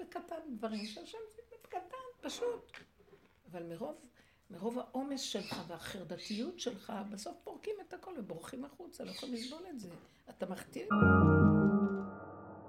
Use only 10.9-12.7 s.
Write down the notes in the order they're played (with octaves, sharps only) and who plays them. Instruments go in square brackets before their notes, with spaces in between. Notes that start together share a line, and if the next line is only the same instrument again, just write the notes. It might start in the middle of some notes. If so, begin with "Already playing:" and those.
Already playing: [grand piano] G#3 [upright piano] D6 D#6 F6
[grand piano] F#2
D#3
G#3
G3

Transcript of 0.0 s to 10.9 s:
בקטן דברים שהשם זה בקטן, פשוט. אבל מרוב, מרוב העומס שלך והחרדתיות שלך, בסוף פורקים את הכל ובורחים החוצה, לא יכולים לסבול את זה. אתה מחטיא